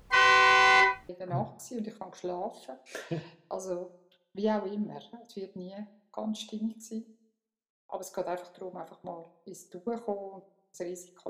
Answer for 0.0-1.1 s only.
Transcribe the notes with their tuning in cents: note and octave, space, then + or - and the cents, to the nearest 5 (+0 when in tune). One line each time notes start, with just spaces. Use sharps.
G4 -45 B4 +20 C6 +0